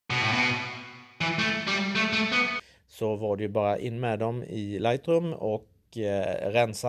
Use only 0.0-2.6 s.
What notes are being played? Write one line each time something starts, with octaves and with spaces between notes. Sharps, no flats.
B2
A2
B2
E3
A3
G3
A3
A3
B3